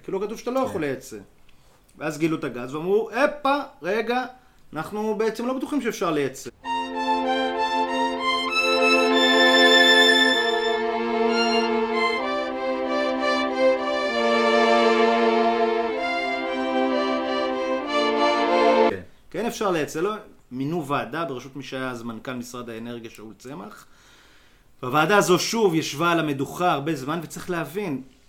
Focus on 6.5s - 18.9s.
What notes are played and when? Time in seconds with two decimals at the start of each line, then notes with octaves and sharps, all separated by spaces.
6.64 C4 F4 A4 A#5
6.96 A5
7.27 G5
7.58 A5
7.88 A#5
8.20 C6
8.51 C4 F4 A4 E6
8.83 E6
9.14 A6
10.38 A#3 F4 A4
11.32 F6
11.94 C6
12.25 C4 E4 G4 D5
12.56 C5
12.87 D5
13.19 D5
13.50 C5
13.82 D5
14.12 A#3 F4 A4
15.99 C4 E4 G4 F5
16.47 G5
16.93 D5
17.24 D5
17.55 C5
17.87 A#3 D4 F4 A4 D5
18.17 D5
18.49 C5